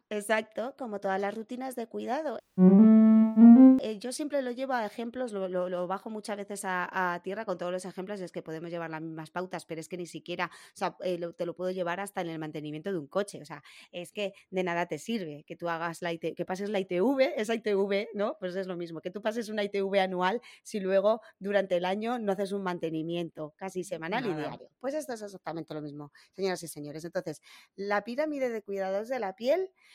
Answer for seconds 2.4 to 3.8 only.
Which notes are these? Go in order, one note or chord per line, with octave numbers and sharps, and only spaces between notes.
F#3
G3
A3
A3
A#3
C4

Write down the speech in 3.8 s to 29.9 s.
Eh, yo siempre lo llevo a ejemplos, lo, bajo muchas veces a, tierra con todos los ejemplos, es que podemos llevar las mismas pautas, pero es que ni siquiera, o sea, eh, te lo puedo llevar hasta en el mantenimiento de un coche, o sea, es que de nada te sirve que tú hagas la que pases la ITV, esa ITV, ¿no? Pues es lo mismo, que tú pases una ITV anual si luego durante el año no haces un mantenimiento casi semanal y diario. Pues esto es exactamente lo mismo, señoras y señores. Entonces, la pirámide de cuidados de la piel,